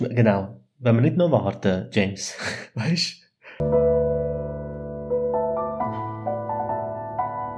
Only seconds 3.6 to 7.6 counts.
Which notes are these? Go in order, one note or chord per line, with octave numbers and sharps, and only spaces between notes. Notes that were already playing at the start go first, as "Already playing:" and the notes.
Already playing: D2 D3 A3 B4 D5 E5
B4 E5
B4
E5 A5
A5 D6
A2 A3 F#5 B5
D5 F#5
A5
F#5
E5 A5
F#5 B5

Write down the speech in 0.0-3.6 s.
genau wenn wir nicht noch warten, James, weißt